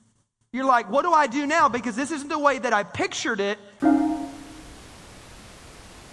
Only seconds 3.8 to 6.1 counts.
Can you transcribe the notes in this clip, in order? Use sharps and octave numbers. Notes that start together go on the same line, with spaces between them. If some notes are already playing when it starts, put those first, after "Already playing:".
C#4 D#4 F5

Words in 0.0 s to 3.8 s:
you're like, what do I do now? Because this isn't the way that I pictured it